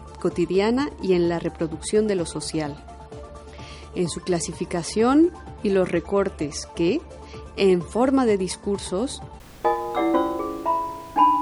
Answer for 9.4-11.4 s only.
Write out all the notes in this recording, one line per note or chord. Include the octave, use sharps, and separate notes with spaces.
F4 A#4 D#5 G#5 D#6
E4 G4 D5 F#5 D6 E6
C#4 F4 C5 D5 C#6 E6
G#4
E5 A#5 B5
D4 D#4 G#5 A5 B5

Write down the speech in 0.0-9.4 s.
cotidiana y en la reproducción de lo social, en su clasificación y los recortes que, en forma de discursos,